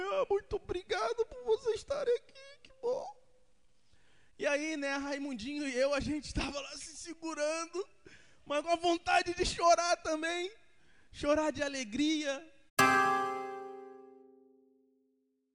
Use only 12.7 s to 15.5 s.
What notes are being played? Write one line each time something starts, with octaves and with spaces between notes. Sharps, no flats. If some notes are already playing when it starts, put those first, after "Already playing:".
C4 G4 G#4